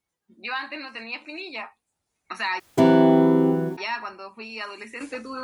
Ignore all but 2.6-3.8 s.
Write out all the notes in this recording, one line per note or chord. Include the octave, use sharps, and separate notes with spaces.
E3 F#3 C4 E4 G4